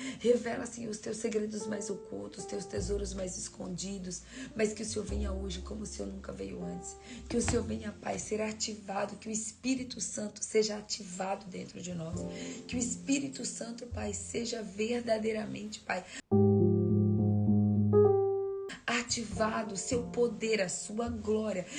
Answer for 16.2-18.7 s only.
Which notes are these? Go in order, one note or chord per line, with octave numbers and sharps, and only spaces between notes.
G#2 G4
F3
G#2
G#2
G#2
G#2
G#4
G4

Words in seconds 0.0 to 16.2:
Revela, Senhor, os teus segredos mais ocultos, os teus tesouros mais escondidos. Mas que o Senhor venha hoje como o Senhor nunca veio antes. Que o Senhor venha, Pai, ser ativado, que o Espírito Santo seja ativado dentro de nós. Que o Espírito Santo, Pai, seja verdadeiramente, Pai,